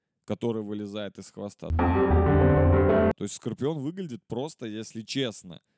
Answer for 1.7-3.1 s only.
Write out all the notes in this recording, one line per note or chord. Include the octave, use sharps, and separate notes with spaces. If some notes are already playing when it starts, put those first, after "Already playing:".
Already playing: E2
F2
G3
E2 G4
D3
F2
C4
F2 C4
G2
A3